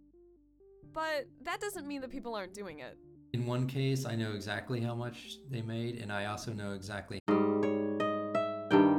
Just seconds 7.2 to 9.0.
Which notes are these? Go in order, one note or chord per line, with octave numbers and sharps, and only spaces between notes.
G#2 G3 D#5
C#5
D#5
E5
G2 D#3 G3 G5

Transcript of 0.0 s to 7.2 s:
But that doesn't mean that people aren't doing it. In one case, I know exactly how much they made, and I also know exactly